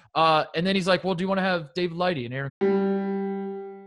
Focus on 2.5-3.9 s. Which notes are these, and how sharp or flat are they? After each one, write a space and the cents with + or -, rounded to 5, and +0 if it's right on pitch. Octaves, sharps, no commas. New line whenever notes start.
G3 +0